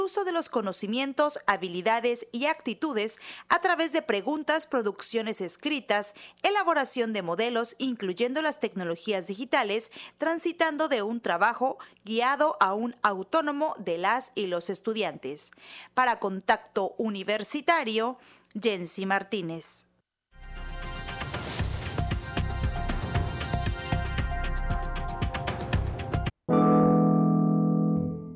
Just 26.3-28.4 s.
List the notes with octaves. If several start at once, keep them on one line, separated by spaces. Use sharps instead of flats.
E3 G#3 B3 D4 A4 D6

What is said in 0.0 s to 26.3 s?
uso de los conocimientos, habilidades y actitudes a través de preguntas, producciones escritas, elaboración de modelos, incluyendo las tecnologías digitales, transitando de un trabajo guiado a un autónomo de las y los estudiantes. Para Contacto Universitario, Jensi Martínez.